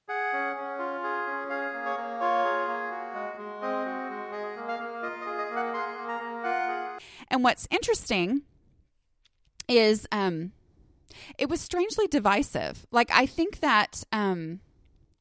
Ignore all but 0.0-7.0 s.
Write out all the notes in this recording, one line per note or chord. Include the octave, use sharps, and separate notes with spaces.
G#4 F#5
C#4
C#4
F4
G#4
C#4
G#4 F5
A#3
C#5
A#3
F4 C#5
G#4
A#3
F#4
G#3
G#3
C4 D#5
F#4
G#3
G#4 D#5
A#3
F5
A#3
F4 D#5
D#5
G#4
D#5
A#3
F#5
G#4 C6
A#3
A#5
A#3
F4 F#5
G#4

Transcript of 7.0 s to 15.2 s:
And what's interesting is um, it was strangely divisive. Like, I think that um,